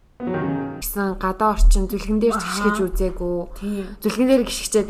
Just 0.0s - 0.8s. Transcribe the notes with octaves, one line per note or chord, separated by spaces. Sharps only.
B3
F#3
D#3
C#3